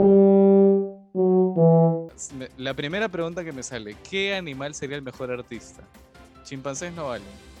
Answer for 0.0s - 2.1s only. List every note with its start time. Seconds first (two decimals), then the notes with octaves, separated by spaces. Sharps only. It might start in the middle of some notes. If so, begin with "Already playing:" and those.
Already playing: G3
1.15 F#3
1.57 E3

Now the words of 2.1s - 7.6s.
me- la primera pregunta que me sale, ¿qué animal sería el mejor artista? Chimpancés no valen,